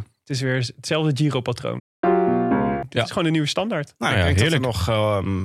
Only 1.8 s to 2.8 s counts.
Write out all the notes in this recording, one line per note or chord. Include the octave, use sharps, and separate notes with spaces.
F#3 F4 G4
B2
C#2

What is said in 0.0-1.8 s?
Het is weer hetzelfde Giro-patroon.